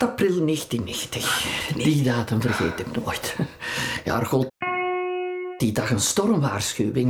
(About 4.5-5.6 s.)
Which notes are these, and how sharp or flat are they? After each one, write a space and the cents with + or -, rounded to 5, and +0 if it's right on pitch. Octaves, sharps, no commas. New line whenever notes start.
F#4 -35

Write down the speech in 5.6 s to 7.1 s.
die dag een stormwaarschuwing,